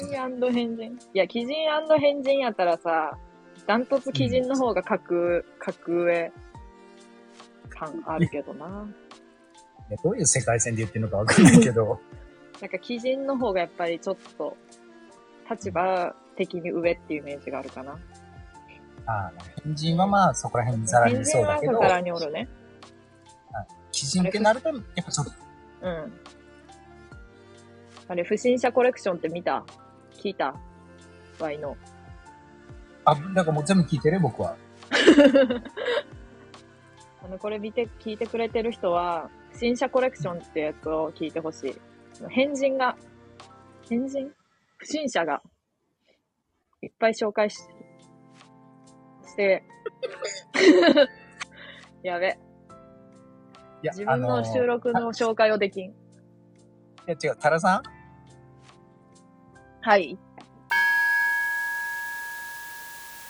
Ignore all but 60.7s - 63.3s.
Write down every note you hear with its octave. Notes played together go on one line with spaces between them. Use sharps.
A#5 G6 G#6 C#7 G7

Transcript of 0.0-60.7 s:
鬼人変人。いや、鬼人変人やったらさ、ダントツ鬼人の方が格、格上感あるけどな。いやどういう世界線で言ってるのかわかんないけど、なんか鬼人の方がやっぱりちょっと立場的に上っていうイメージがあるかな。ああ変人はまあそこら辺にさらにそうだけど、はさらにおるね。鬼人ってなると、やっぱちょっと、うん。あれ、不審者コレクションって見た？聞いた？ワイの。あ、だからもう全部聞いてる？僕は。あの、これ見て、聞いてくれてる人は、不審者コレクションってやつを聞いてほしい。変人が、変人？不審者が、いっぱい紹介し、して、やべ。いや、自分の収録あの紹介をできん。いや違う、タラさん？はい。